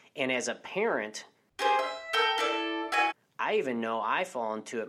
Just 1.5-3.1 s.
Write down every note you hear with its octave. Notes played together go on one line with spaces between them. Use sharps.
G4 G#4 C5
E5
A4 A#4 G5 E6
E4 A4 D5
E4 F#4 G#5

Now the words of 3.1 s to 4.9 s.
I even know I fall into it.